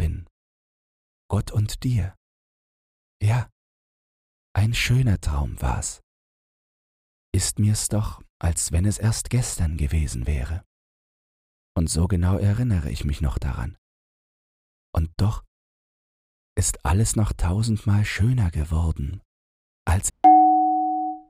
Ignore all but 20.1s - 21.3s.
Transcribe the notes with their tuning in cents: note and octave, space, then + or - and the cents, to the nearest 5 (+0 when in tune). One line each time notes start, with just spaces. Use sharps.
D#4 +0 F#5 +10